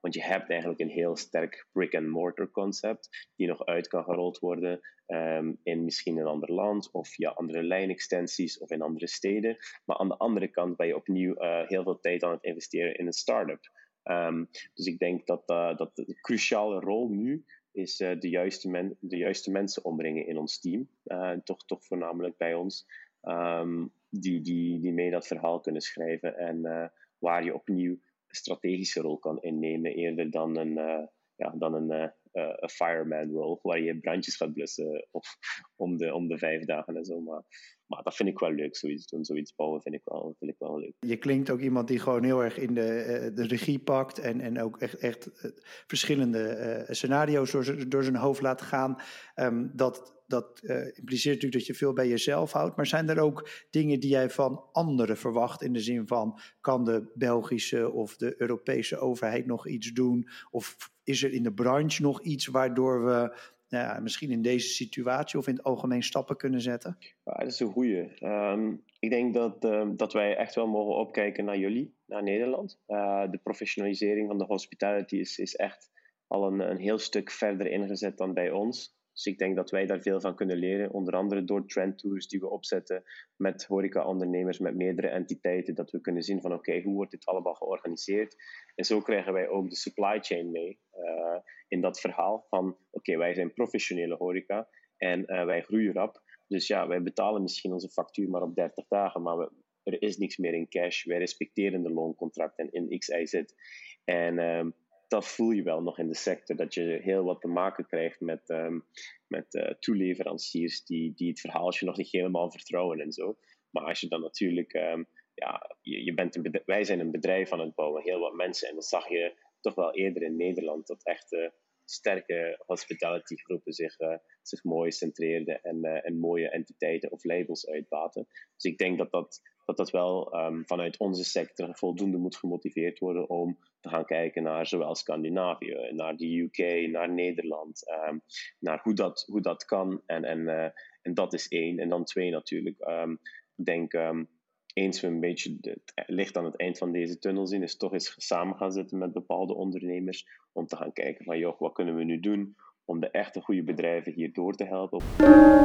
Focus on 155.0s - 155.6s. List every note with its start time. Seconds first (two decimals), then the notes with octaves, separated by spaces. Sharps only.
155.20 D#4
155.23 C#5
155.26 D4